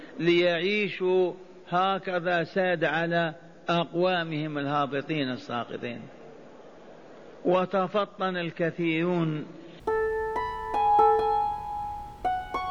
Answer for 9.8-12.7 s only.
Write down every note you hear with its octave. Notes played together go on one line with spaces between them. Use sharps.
A4
B5
G#5
A4
G#5
F#5
C#6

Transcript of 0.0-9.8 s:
ليعيشوا هكذا ساد على أقوامهم الهابطين الساقطين. وتفطن الكثيرون